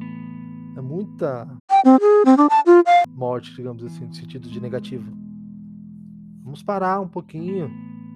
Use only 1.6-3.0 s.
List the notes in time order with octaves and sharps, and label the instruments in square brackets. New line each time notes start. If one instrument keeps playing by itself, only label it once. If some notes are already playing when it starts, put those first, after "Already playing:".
[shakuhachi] G5
C4
G#4
C4
D4
A5
F4
F5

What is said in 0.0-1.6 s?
É muita